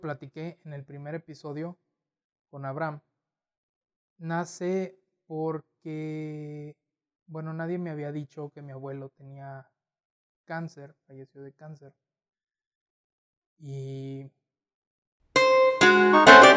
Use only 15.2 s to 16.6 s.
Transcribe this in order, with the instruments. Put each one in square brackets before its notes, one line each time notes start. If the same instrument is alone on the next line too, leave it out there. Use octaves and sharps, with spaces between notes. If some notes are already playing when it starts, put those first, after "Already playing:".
[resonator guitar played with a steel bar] C5
G#3 F#4
[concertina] D#4 C#6
[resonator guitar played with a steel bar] A3 C4 A4 [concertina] C#4 C5 F#5
[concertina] G4 [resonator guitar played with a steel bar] C5 D5